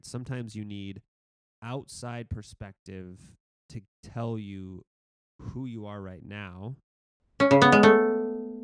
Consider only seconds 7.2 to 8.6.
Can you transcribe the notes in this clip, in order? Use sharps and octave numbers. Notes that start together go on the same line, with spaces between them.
C#4
C#3
B3
G#3
A3